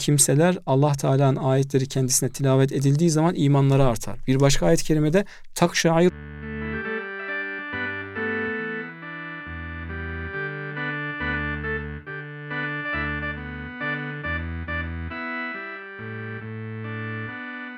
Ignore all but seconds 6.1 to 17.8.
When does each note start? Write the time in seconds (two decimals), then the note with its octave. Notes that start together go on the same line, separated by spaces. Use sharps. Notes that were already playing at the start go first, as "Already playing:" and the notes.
Already playing: D2
6.42 A3
6.61 E4
6.73 G4
6.85 G3 A3 A4
7.19 E5
7.28 D4 D5
7.73 G2 B3 B4
8.15 A3 B3 A4
8.59 E3
9.02 D4
9.46 E2
9.89 G3
10.33 D3 G4
10.76 B3 D4 B4
11.20 D2 B3 B4
11.63 A3 A4
12.07 D3 G4
12.50 B3 D4 B4
12.85 D5
12.93 D2 E4 E5
13.22 D4 D5
13.37 B3
13.80 D3 D4 D5
14.23 E2 D4 D5
14.67 E2 D4 D5
15.10 B3 E4 E5
15.54 G3
15.98 A2
16.41 A2
16.84 D4
17.28 B3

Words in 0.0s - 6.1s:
kimseler Allah Teala'nın ayetleri kendisine tilavet edildiği zaman imanları artar. Bir başka ayet-i kerimede takşair